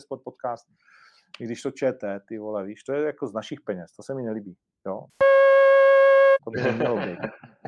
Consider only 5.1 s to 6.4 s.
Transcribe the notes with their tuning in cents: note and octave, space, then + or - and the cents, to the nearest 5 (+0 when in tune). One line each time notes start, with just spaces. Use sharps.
C#5 -30